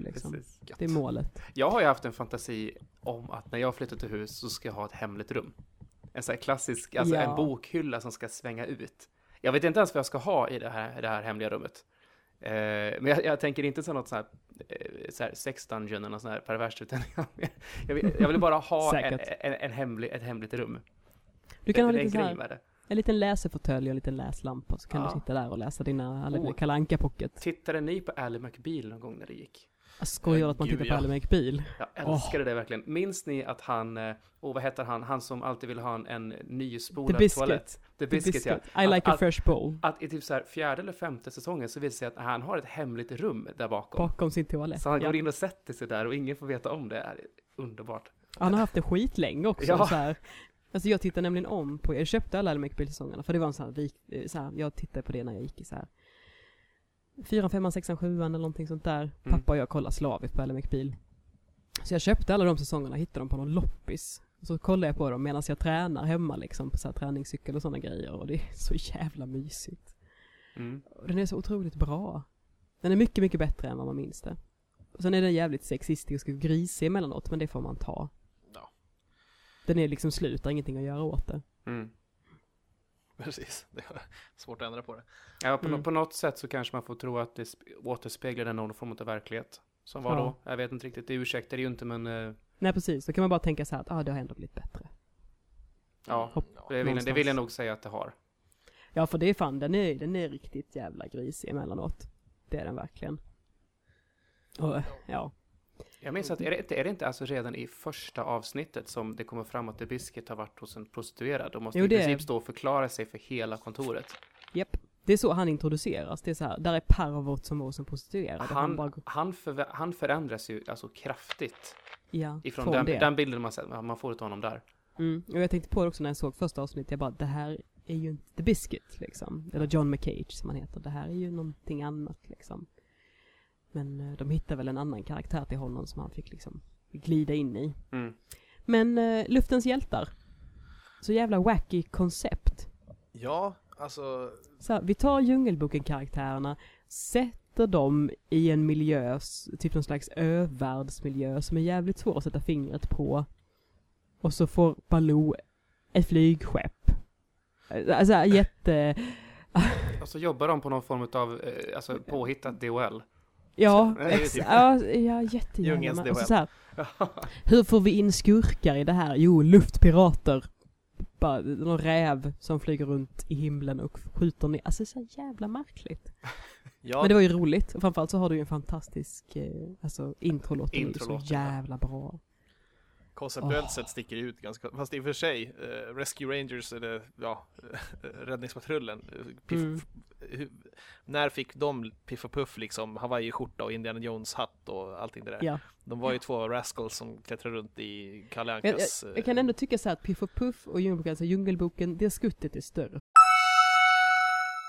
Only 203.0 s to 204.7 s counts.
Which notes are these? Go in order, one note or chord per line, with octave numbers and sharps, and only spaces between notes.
F#5 E6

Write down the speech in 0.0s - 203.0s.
liksom. Precis. Det är målet. Jag har ju haft en fantasi om att när jag flyttar till hus så ska jag ha ett hemligt rum. En sån här klassisk, alltså Ja. en bokhylla som ska svänga ut. Jag vet inte ens vad jag ska ha i det här, det här hemliga rummet. Eh, men jag, jag tänker inte så något så här, eh, så här sex dungeon eller något sånt här perverst, utan jag, vill, jag vill bara ha en, en, en hemlig, ett hemligt rum. Du kan det, ha lite så här, en liten läsefåtölj och en liten läslampa så kan Ja. du sitta där och läsa dina alla Oh. Kalle Anka pocket. Tittade ni på Ally McBeal någon gång när det gick? Jag skojar att man Gud, tittar på ja. Ally McBeal. Jag älskade det verkligen. Minns ni att han, eh, oh, vad heter han, han som alltid ville ha en, en nyspolad Biscuit. toalett? The The Biscuit, ja. I like a Att- fresh bowl. Att i typ så här fjärde eller femte säsongen så visar det sig att han har ett hemligt rum där bakom. Bakom sin toalett. Så han Ja. går in och sätter sig där och ingen får veta om det. Det är underbart. Han har haft det skitlänge också. Ja. Så här. Alltså jag tittade nämligen om på, jag köpte alla Ally McBeal-säsongerna för det var en sån här, eh, så här, jag tittade på det när jag gick i så här fyran, femman, sexan, sjuan eller någonting sånt där. Mm. Pappa och jag kollade slaviskt på Ally McBeal. Så jag köpte alla de säsongerna, hittade dem på någon loppis. Så kollade jag på dem medan jag tränar hemma liksom på så här träningscykel och sådana grejer och det är så jävla mysigt. Mm. Den är så otroligt bra. Den är mycket, mycket bättre än vad man minns det. Och sen är den jävligt sexistisk och grisig emellanåt, men det får man ta. Ja. Den är liksom slut, ingenting att göra åt det. Mm. Precis, det är svårt att ändra på det. Ja, på, Mm. på något sätt så kanske man får tro att det sp- återspeglar någon form av verklighet. Som var Ja. då? Jag vet inte riktigt. Det ursäktar det ju inte, men eh, Nej precis, då kan man bara tänka så här att ah, det har ändå blivit bättre. ja. Hopp. Det vill, jag- det vill jag nog säga att det har. Ja för det är fan, den är, den är riktigt jävla grisig emellanåt. Det är den verkligen. Och, ja. Jag minns att, är det, inte- är det inte alltså redan i första avsnittet som det kommer fram att The Biscuit har varit hos en prostituerad? De måste Jo, i det är- princip stå och förklara sig för hela kontoret. Japp. Det är så han introduceras. Det är så här, där är Parvot som var som prostituerad. och Han, bara, han, förvä- han förändras ju alltså kraftigt ja, ifrån från den, det. den bilden man, sett, man får ut honom där. Mm. Och jag tänkte på det också när jag såg första avsnittet, jag bara det här är ju inte The Biscuit liksom. Eller John McCage som han heter. Det här är ju någonting annat liksom. Men eh, de hittade väl en annan karaktär till honom som han fick liksom glida in i. Mm. Men eh, Luftens hjältar. Så jävla wacky koncept. Ja, alltså Så här, vi tar Djungelboken-karaktärerna, sätter dem i en miljö, typ någon slags övärldsmiljö som är jävligt svår att sätta fingret på. Och så får Baloo ett flygskepp. Eh, Alltså jätte... Och så jobbar de på någon form av eh, alltså, påhittat DHL. Ja, ex- typ- ja, ja jättegärna. Och så här, hur får vi in skurkar i det här? Jo, luftpirater. Bara någon räv som flyger runt i himlen och skjuter ner. Alltså så jävla märkligt. ja, Men det var ju roligt. Och framförallt så har du ju en fantastisk, eh, alltså introlåten är ju så Introlåten, jävla bra. Konceptuellt Åh. sett sticker ut ganska, fast i och för sig, eh, Rescue Rangers eller ja, eh, Räddningspatrullen, eh, Piff, Mm. hu, när fick de Piff och Puff liksom Hawaii-skjorta och Indiana Jones hatt och allting det där? Ja. De var ju två rascals som klättrade runt i Kalle Jag, jag, Ankas... jag kan ändå tycka så här att Piff och Puff och Djungelboken, alltså Djungelboken, det skuttet är större.